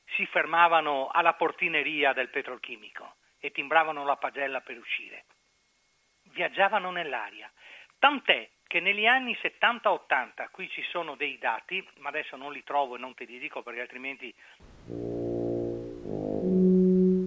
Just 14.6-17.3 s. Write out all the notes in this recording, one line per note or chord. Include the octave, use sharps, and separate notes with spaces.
A#1
G#1
F#3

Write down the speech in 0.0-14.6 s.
si fermavano alla portineria del petrolchimico e timbravano la pagella per uscire. Viaggiavano nell'aria. Tant'è che negli anni 70-80, qui ci sono dei dati, ma adesso non li trovo e non te li dico perché altrimenti